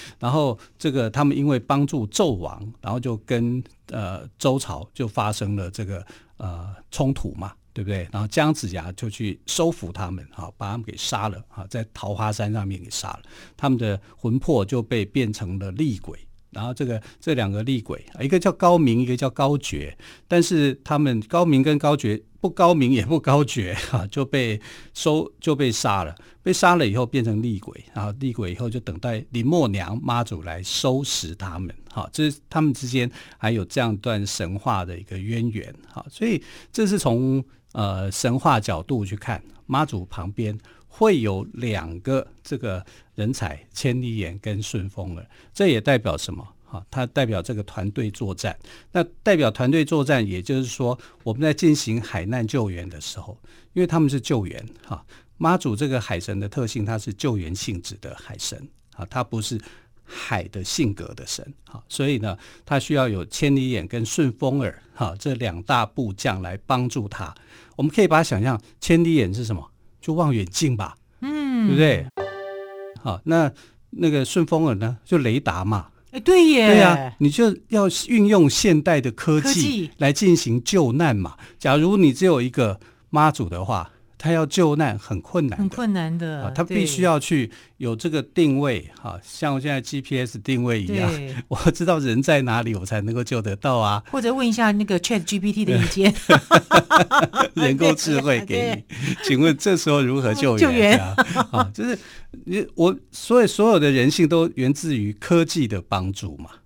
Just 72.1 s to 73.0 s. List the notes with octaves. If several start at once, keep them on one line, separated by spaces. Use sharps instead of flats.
G4 D5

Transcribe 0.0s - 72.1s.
然后这个他们因为帮助纣王，然后就跟呃周朝就发生了这个呃冲突嘛。对不对？然后姜子牙就去收服他们，哈，把他们给杀了，哈，在桃花山上面给杀了，他们的魂魄就被变成了厉鬼。然后这个这两个厉鬼，一个叫高明，一个叫高觉，但是他们高明跟高觉不高明也不高觉，哈，就被收就被杀了。被杀了以后变成厉鬼，然后厉鬼以后就等待林默娘妈祖来收拾他们，哈，这是他们之间还有这样段神话的一个渊源，哈，所以这是从呃神话角度去看妈祖旁边。会有两个这个人才，千里眼跟顺风耳，这也代表什么？哈，它代表这个团队作战。那代表团队作战，也就是说，我们在进行海难救援的时候，因为他们是救援，哈，妈祖这个海神的特性，它是救援性质的海神，啊，它不是海的性格的神，哈，所以呢，它需要有千里眼跟顺风耳，哈，这两大部将来帮助他。我们可以把它想象，千里眼是什么？就望远镜吧，嗯，对不对？